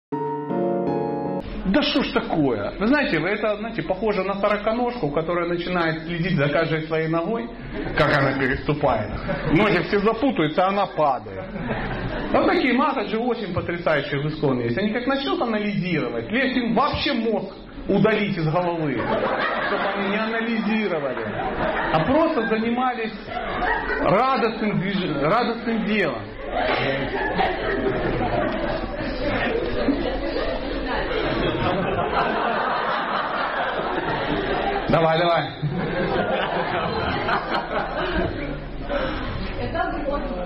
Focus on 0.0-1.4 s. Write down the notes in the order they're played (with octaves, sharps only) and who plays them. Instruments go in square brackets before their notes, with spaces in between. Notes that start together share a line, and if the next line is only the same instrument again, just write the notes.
[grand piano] D3 A#5
F#3 A#3 D4 F4
D3 G#5
F#3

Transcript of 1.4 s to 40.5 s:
Да что ж такое? Вы знаете, это, знаете, похоже на сороконожку, которая начинает следить за каждой своей ногой, как она переступает. Ноги все запутаются, а она падает. Вот такие матаджи очень потрясающие в исконе есть. Они как начнут анализировать, если им вообще мозг удалить из головы, чтобы они не анализировали, а просто занимались радостным, движ- радостным делом. Давай, давай. Когда мы